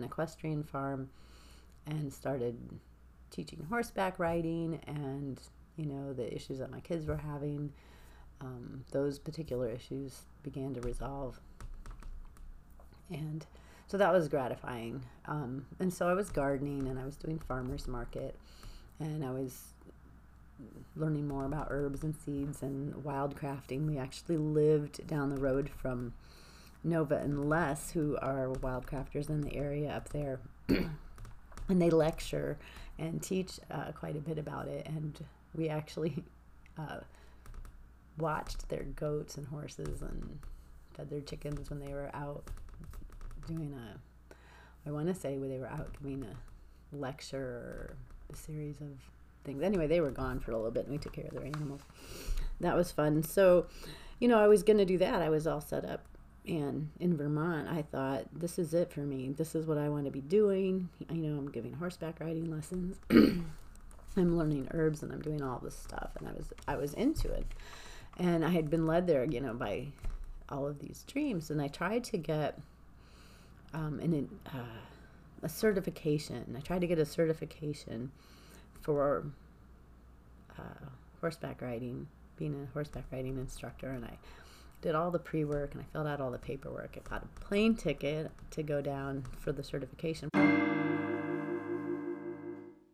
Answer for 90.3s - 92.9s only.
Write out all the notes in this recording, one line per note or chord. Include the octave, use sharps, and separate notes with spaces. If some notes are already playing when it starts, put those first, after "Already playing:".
G#1 D4 F4 C7